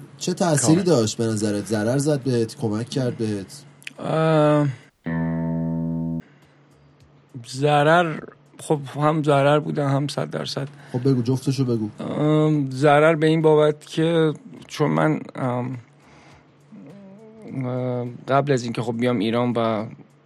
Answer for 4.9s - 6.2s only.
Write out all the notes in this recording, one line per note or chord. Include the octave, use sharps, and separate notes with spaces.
E2